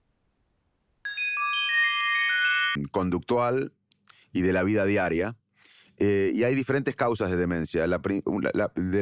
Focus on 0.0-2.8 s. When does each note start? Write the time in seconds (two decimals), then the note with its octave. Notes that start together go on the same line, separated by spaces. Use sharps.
1.05 G#6
1.17 D#7
1.37 D6
1.53 G7
1.69 A#6
1.84 C7
2.01 G7
2.15 C#7
2.29 F#6
2.45 E7
2.58 G7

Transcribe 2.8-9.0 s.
conductual y de la vida diaria. Y hay diferentes causas de demencia. De